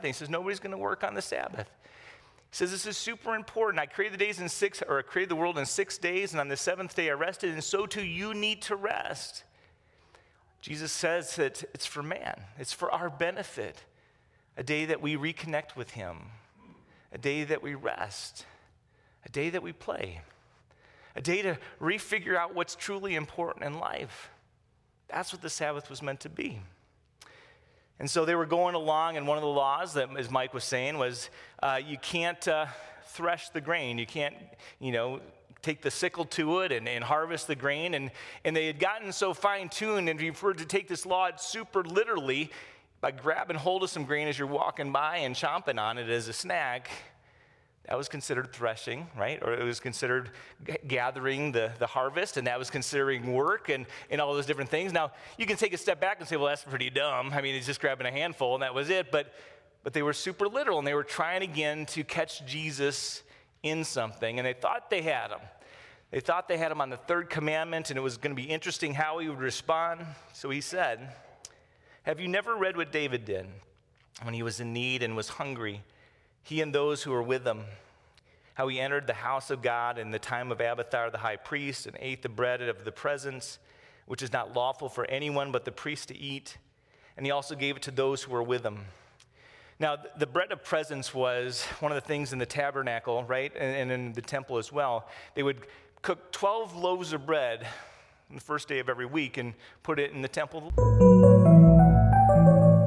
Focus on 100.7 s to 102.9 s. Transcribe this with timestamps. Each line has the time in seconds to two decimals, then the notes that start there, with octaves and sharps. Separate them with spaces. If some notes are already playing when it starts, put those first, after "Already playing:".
Already playing: B1
100.78 A2 B4
101.00 F#3 B4
101.23 A2 C#5
101.45 E3 E5
101.67 B1
101.79 F#5
101.90 A2
102.12 A2 G5
102.29 D5
102.35 E3
102.46 C#5
102.56 A2
102.62 D5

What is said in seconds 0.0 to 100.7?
And he says, nobody's going to work on the Sabbath. He says, this is super important. I created the days in six, or I created the world in six days, and on the seventh day I rested, and so too you need to rest. Jesus says that it's for man, it's for our benefit, a day that we reconnect with him, a day that we rest, a day that we play, a day to refigure out what's truly important in life. That's what the Sabbath was meant to be. And so they were going along, and one of the laws that, as Mike was saying, was uh, you can't uh, thresh the grain. You can't, you know, take the sickle to it and, and harvest the grain. And, and they had gotten so fine tuned, and if you were to take this law super literally, by grabbing hold of some grain as you're walking by and chomping on it as a snack, that was considered threshing, right? Or it was considered gathering the, the harvest, and that was considering work and, and all those different things. Now, you can take a step back and say, well, that's pretty dumb. I mean, he's just grabbing a handful, and that was it. But, but they were super literal, and they were trying again to catch Jesus in something, and they thought they had him. They thought they had him on the third commandment, and it was going to be interesting how he would respond. So he said, Have you never read what David did when he was in need and was hungry? he and those who were with him, how he entered the house of God in the time of Abiathar the high priest and ate the bread of the presence, which is not lawful for anyone but the priest to eat. And he also gave it to those who were with him. Now, the bread of presence was one of the things in the tabernacle, right? And in the temple as well. They would cook 12 loaves of bread on the first day of every week and put it in the temple of the